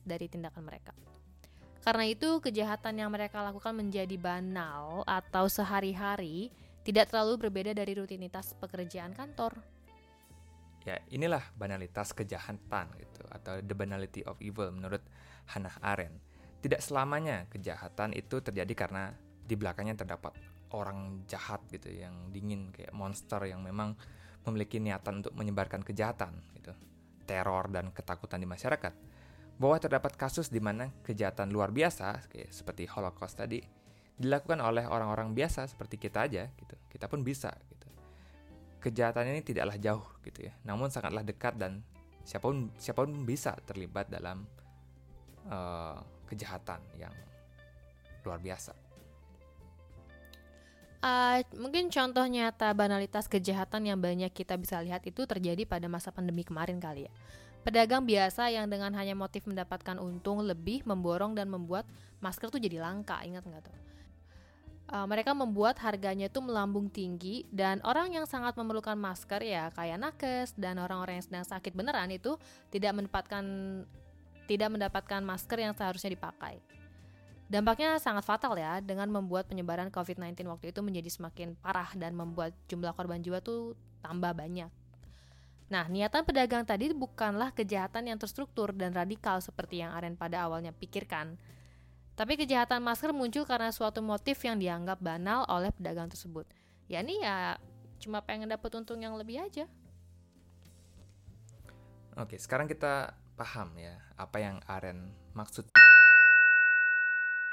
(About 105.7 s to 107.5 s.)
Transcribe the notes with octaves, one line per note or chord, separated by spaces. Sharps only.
F#6 A#6 E7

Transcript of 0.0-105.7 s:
dari tindakan mereka. Karena itu, kejahatan yang mereka lakukan menjadi banal atau sehari-hari tidak terlalu berbeda dari rutinitas pekerjaan kantor Ya, inilah banalitas kejahatan gitu atau the banality of evil menurut Hannah Arendt. Tidak selamanya kejahatan itu terjadi karena di belakangnya terdapat orang jahat gitu yang dingin kayak monster yang memang memiliki niatan untuk menyebarkan kejahatan gitu. Teror dan ketakutan di masyarakat. Bahwa terdapat kasus di mana kejahatan luar biasa kayak seperti Holocaust tadi dilakukan oleh orang-orang biasa seperti kita aja gitu. Kita pun bisa gitu kejahatan ini tidaklah jauh gitu ya, namun sangatlah dekat dan siapa pun siapa pun bisa terlibat dalam uh, kejahatan yang luar biasa. Uh, mungkin contoh nyata banalitas kejahatan yang banyak kita bisa lihat itu terjadi pada masa pandemi kemarin kali ya. Pedagang biasa yang dengan hanya motif mendapatkan untung lebih memborong dan membuat masker tuh jadi langka, ingat nggak tuh? Uh, mereka membuat harganya itu melambung tinggi dan orang yang sangat memerlukan masker ya kayak nakes dan orang-orang yang sedang sakit beneran itu tidak mendapatkan tidak mendapatkan masker yang seharusnya dipakai. Dampaknya sangat fatal ya dengan membuat penyebaran COVID-19 waktu itu menjadi semakin parah dan membuat jumlah korban jiwa tuh tambah banyak. Nah, niatan pedagang tadi bukanlah kejahatan yang terstruktur dan radikal seperti yang Aren pada awalnya pikirkan, tapi kejahatan masker muncul karena suatu motif yang dianggap banal oleh pedagang tersebut. Ya ini ya cuma pengen dapat untung yang lebih aja. Oke, sekarang kita paham ya apa yang Aren maksud